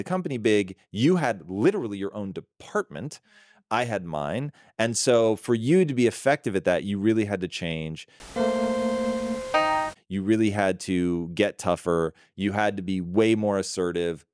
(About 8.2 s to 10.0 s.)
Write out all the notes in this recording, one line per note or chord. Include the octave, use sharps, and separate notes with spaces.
A3 A#3 C5
D#4 G5 A#5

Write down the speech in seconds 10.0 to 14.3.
You really had to get tougher. You had to be way more assertive.